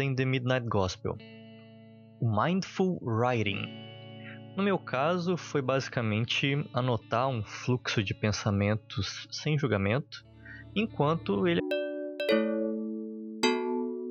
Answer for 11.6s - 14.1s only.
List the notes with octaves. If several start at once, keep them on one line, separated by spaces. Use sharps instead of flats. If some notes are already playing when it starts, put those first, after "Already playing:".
Already playing: D4 F#4
D5
D5
A3 E4 A4 C#5
B3 F#4 A4 A5